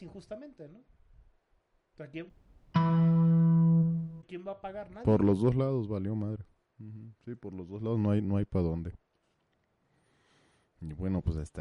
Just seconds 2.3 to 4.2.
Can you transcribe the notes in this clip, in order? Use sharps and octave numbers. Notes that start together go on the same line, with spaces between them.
E3 B5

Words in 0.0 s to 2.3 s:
injustamente, ¿no? O sea, ¿quién,